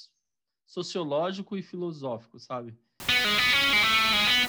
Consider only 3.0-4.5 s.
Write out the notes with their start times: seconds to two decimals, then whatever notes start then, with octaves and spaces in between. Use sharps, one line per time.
3.09 B3
3.24 G#3
3.38 B3
3.53 C#4
3.73 G#3
3.83 A3
4.13 G#3
4.27 B3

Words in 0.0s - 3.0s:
sociológico e filosófico, sabe?